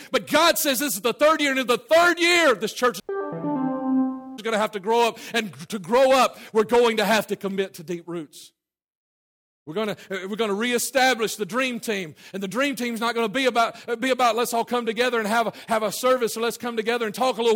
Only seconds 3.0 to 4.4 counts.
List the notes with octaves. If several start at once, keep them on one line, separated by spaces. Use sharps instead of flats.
G4
D4
E3
D4
C4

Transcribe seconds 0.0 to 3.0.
But God says this is the third year, and in the third year, this church